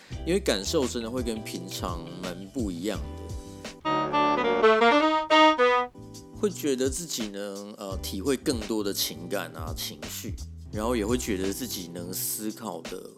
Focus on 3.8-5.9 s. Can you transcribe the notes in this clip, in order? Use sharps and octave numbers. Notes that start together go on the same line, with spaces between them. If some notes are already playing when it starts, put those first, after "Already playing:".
D2 D3 F#3 D#4
D4
B3
A#3
A3
A#3
D4
D#4
D#4
B3